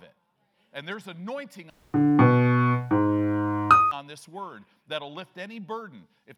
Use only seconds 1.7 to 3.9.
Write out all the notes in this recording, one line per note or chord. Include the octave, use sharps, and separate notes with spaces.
D3
B2
G#2
D#6